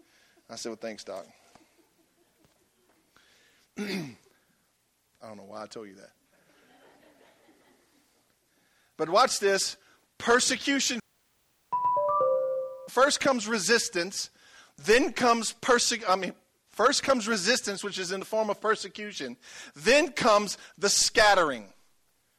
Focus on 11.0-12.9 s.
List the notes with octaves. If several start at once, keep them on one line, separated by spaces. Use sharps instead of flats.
B5
B5
D5
D6
C5